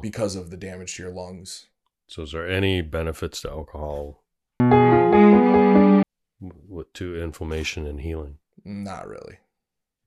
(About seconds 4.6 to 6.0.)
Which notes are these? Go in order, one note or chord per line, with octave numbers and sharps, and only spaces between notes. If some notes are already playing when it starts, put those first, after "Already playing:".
Already playing: B2
G#4
F3
F4
G#3 G#4
B3
G3
G#4
D4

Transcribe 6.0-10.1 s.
with to inflammation and healing? Not really.